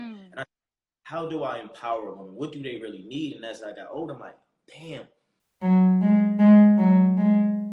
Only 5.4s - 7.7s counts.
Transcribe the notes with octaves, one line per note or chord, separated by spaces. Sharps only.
F#3
G#3
G#3
F#3
G#3